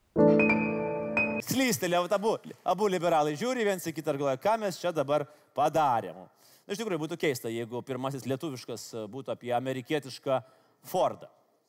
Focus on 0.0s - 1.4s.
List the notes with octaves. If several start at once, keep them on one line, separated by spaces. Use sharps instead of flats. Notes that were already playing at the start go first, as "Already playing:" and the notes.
E3 A3 D4
D#7
D7
D#7